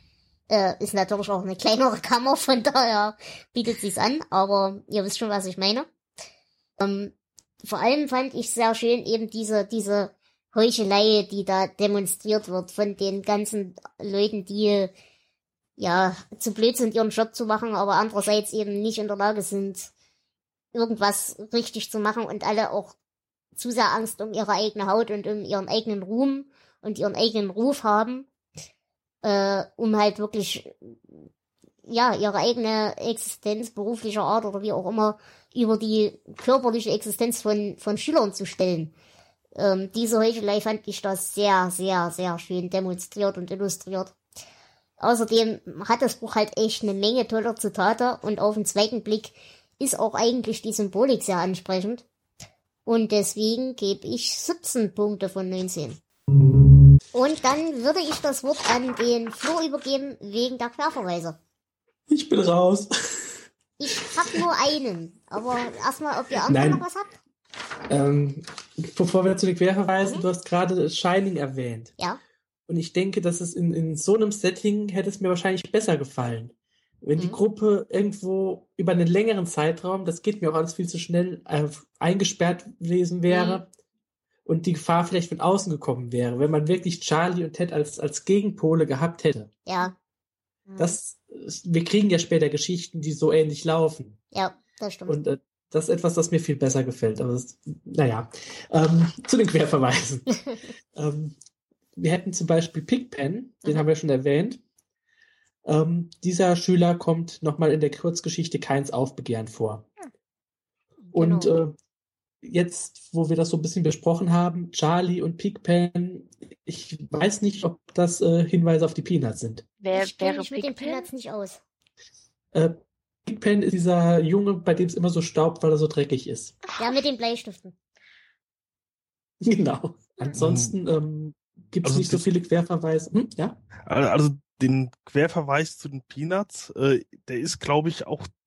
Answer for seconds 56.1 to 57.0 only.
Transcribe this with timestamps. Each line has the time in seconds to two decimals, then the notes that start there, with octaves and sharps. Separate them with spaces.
56.28 C#3
56.41 C3
56.53 C#2 C#3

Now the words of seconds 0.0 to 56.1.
Äh, ist natürlich auch eine kleinere Kammer, von daher bietet sich's an, aber ihr wisst schon, was ich meine. Ähm, vor allem fand ich sehr schön eben diese, diese Heuchelei, die da demonstriert wird von den ganzen Leuten, die ja zu blöd sind, ihren Job zu machen, aber andererseits eben nicht in der Lage sind, irgendwas richtig zu machen und alle auch zu sehr Angst um ihre eigene Haut und um ihren eigenen Ruhm und ihren eigenen Ruf haben, äh, um halt wirklich ja ihre eigene Existenz beruflicher Art oder wie auch immer über die körperliche Existenz von von Schülern zu stellen. Ähm, diese Heuchelei fand ich da sehr, sehr, sehr schön demonstriert und illustriert. Außerdem hat das Buch halt echt eine Menge toller Zitate und auf den zweiten Blick ist auch eigentlich die Symbolik sehr ansprechend. Und deswegen gebe ich 17 Punkte von 19.